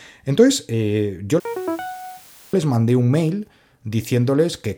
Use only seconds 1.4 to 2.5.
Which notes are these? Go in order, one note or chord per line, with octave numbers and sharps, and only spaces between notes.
A#4
F#4
E4
F#5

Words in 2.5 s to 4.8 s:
les mandé un mail diciéndoles que